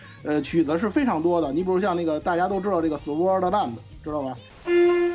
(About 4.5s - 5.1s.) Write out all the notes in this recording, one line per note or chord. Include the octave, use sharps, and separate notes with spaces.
F4